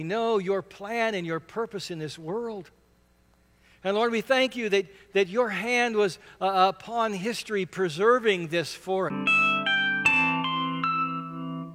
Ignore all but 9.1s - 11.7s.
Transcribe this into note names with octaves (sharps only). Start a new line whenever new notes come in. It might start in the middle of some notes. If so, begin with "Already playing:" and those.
Already playing: D3 G3 C4
E5
G5
E3 C4 A5
C6
E6